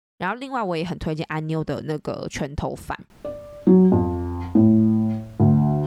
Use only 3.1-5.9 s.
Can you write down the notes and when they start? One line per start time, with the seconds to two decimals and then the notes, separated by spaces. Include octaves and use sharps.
3.25 D5
3.67 F#3
3.92 F2
4.55 A2
5.40 D2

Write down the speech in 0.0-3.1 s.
然后另外我也很推荐安妞的那个拳头饭，